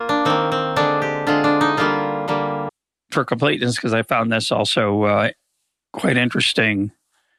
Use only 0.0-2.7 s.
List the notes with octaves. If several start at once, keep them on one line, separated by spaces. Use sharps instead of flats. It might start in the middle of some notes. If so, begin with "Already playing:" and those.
Already playing: A#3 F4
D4
D#3 A#3 C4
C4
D3 G#3 D4
G4
D3 G#3 F4
D4
D#4
D3 G3 A#3 F4
D3 G3 A#3